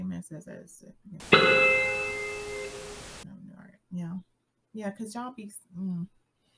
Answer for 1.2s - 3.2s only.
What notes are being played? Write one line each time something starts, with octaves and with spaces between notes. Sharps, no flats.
G#4 C5 E6 F#6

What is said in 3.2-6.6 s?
know, all right. Yeah, yeah, because y'all be mm,